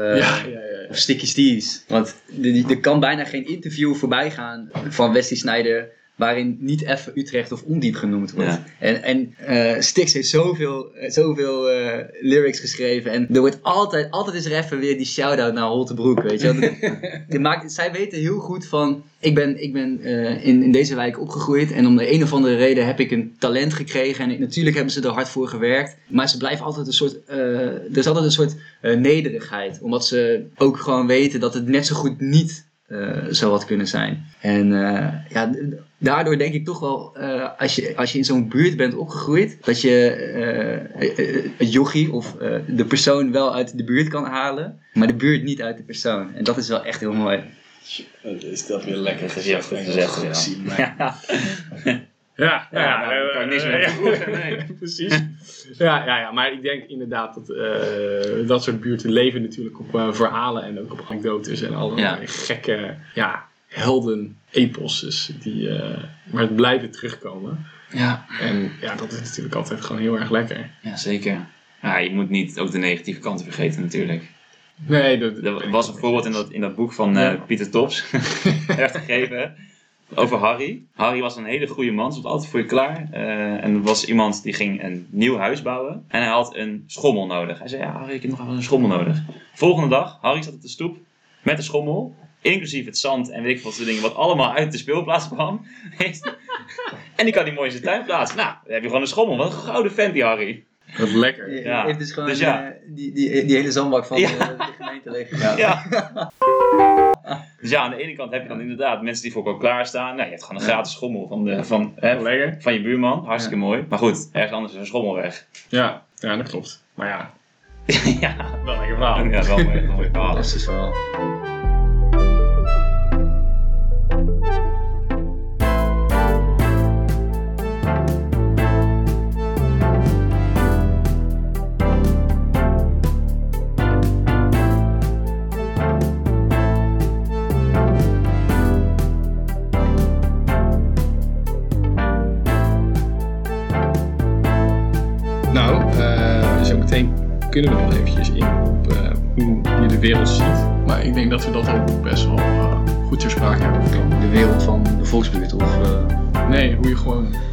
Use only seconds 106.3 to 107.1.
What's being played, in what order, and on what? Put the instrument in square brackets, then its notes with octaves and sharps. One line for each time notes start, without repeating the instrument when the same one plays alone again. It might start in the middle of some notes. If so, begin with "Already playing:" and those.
[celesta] C5 C6
G4
B4 B5
D#4
G4 G5
G4 A#4 G5